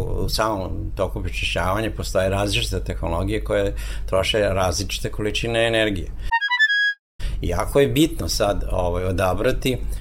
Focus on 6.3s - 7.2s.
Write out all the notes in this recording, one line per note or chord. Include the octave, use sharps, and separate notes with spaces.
A#5
G#6
B5
A6
G#6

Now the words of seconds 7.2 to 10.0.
I jako je bitno sad ovaj, odabrati